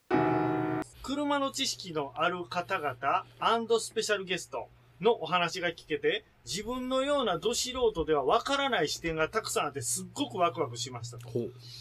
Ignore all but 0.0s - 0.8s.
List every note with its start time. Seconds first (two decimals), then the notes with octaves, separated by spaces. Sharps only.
0.11 E1 E2 C3 D#3 F#4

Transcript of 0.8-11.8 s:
車の知識のある方々スペシャルゲストのお話が聞けて、自分のようなど素人ではわからない視点がたくさんあってすっごくワクワクしましたと。ほう。